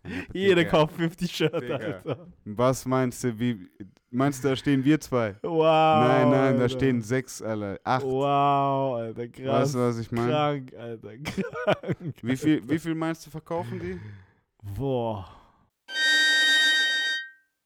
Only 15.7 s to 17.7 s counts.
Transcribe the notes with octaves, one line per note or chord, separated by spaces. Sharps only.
G6 A#6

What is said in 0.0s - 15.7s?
Ja, Jeder Digga. kauft 50 Shirt, Digga. Alter. Was meinst du, wie, meinst du, da stehen wir zwei? Wow. nein, nein, da Alter. stehen sechs, Alter. Acht. Wow, Alter, krass. weißt du, was ich meine? Krank, Alter, krank. Wie viel, wie viel meinst du, verkaufen die? Boah.